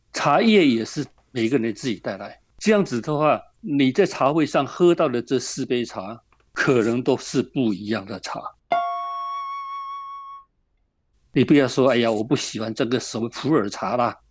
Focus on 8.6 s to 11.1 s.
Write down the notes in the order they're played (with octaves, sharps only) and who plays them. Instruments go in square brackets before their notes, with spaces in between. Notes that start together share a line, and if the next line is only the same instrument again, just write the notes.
[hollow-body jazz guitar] F5 [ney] C#6